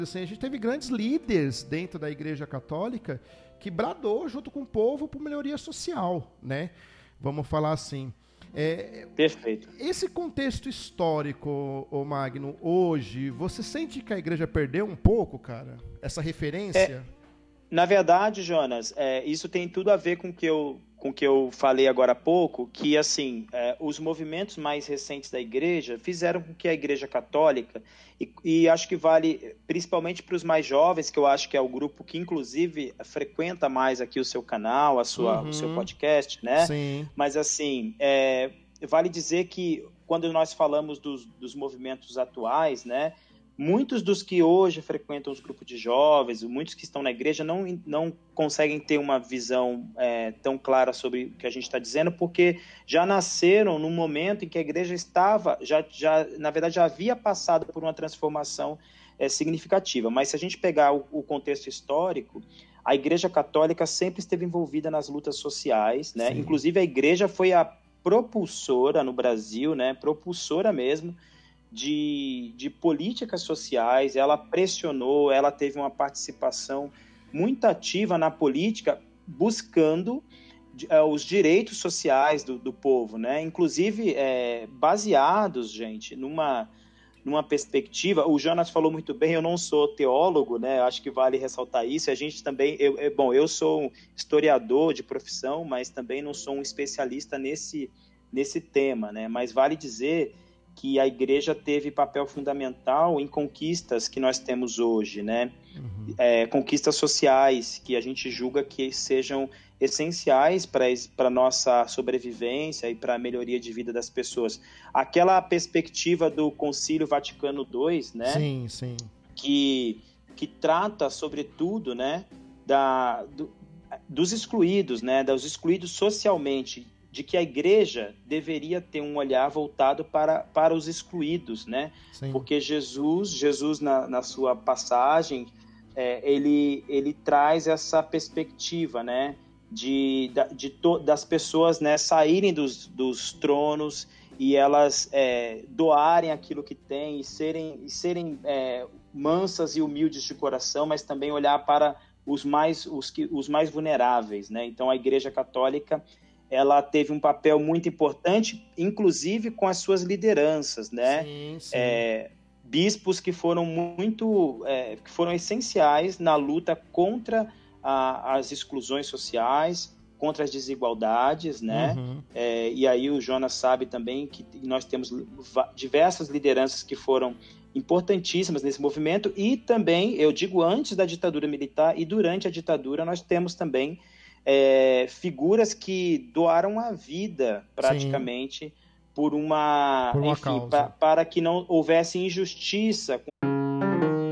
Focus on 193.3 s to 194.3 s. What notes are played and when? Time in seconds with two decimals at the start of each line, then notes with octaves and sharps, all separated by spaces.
193.43 C#3
193.81 G3
193.92 F3
194.02 D#3